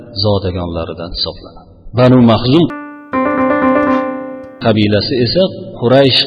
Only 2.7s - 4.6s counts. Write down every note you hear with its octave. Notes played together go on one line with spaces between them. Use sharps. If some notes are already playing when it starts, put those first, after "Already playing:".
Already playing: D4
C4
D4
C4
D4
C4
D4
C4